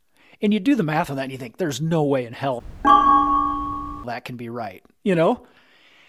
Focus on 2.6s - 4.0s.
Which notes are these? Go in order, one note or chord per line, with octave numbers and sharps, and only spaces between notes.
D4 C#6 D6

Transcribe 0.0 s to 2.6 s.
And you do the math on that and you think, there's no way in hell